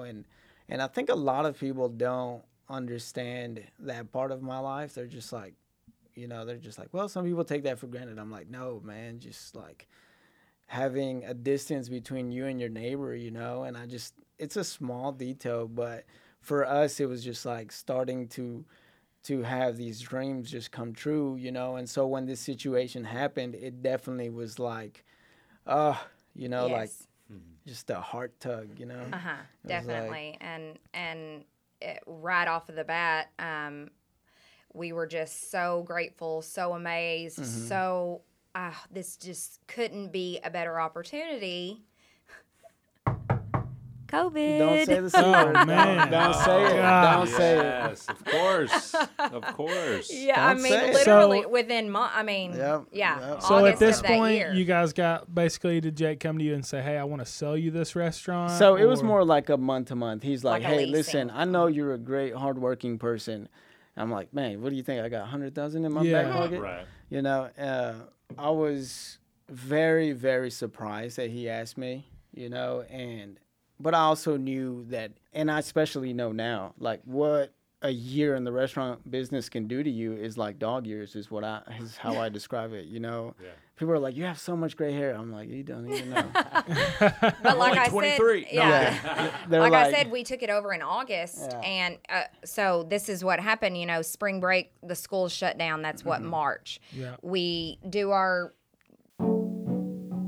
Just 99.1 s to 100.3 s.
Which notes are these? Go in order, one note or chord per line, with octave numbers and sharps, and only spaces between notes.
F#3 A3 C#4
D3 F#3 B3
D3 F#3